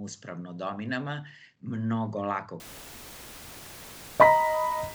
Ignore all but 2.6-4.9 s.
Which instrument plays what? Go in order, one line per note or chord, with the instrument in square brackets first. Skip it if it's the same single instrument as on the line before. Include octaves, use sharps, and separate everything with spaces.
[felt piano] D#5 A#5 B5 B6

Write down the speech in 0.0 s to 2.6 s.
uspravno dominama mnogo lako